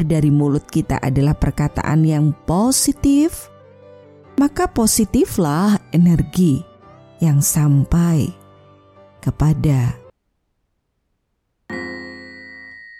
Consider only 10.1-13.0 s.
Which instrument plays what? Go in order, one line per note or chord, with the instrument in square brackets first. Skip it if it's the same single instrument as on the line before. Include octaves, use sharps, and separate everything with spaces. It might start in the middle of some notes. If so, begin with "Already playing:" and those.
[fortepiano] F2 G#2 [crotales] A#6 B6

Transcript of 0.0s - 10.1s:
dari mulut kita adalah perkataan yang positif, maka positiflah energi yang sampai kepada